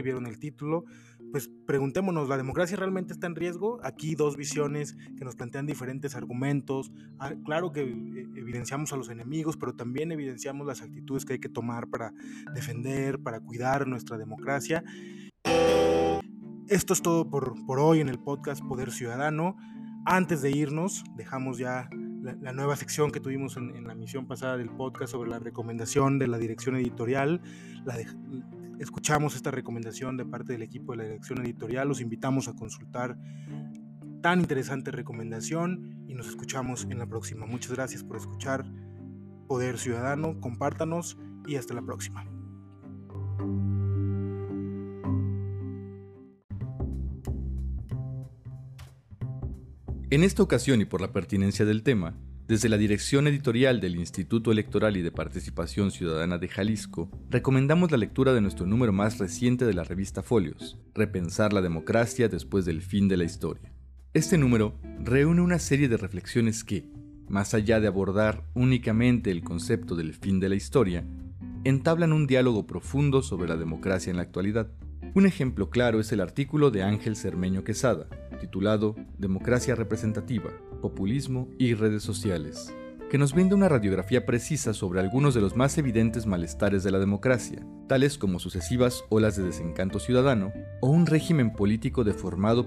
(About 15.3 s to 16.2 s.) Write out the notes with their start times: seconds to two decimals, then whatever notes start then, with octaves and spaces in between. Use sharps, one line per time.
15.45 E2 C3 E3
15.67 G3